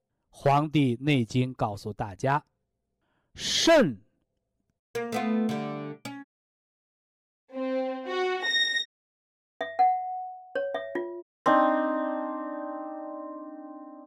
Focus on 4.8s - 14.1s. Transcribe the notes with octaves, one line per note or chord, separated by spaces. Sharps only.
A#3
A3 B3 F4
D3 G3
C#4
C4
F#4
A#6
E5
F#5
C#5
E5
F4
C4 D4 D#4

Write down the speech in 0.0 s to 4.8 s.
《黄帝内经》告诉大家：肾